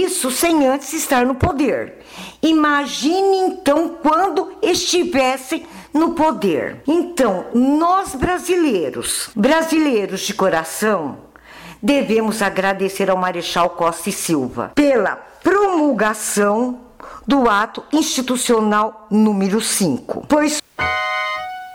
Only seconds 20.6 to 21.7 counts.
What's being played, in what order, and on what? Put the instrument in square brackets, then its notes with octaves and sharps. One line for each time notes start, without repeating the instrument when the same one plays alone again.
[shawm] D#5 [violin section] F#5 [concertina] C6 [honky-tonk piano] F#6 C#7